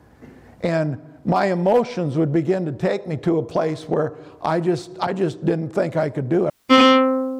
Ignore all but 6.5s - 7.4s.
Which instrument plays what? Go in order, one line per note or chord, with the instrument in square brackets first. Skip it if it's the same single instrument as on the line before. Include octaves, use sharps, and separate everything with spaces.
[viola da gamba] C4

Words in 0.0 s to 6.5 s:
And my emotions would begin to take me to a place where I just, I just didn't think I could do it.